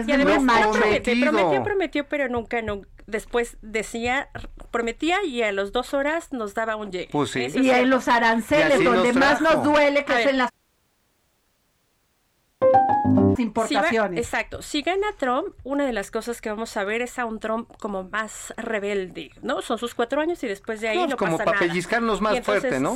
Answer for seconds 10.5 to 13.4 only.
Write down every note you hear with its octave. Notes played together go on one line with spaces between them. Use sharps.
C5
G5
G#5
G#1
G2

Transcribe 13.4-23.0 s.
si va- importaciones. exacto. Si gana Trump, una de las cosas que vamos a ver es a un Trump como más rebelde, ¿no? Son sus cuatro años y después de ahí No, no, como pasa para nada. pellizcarnos más Y entonces, fuerte, ¿no?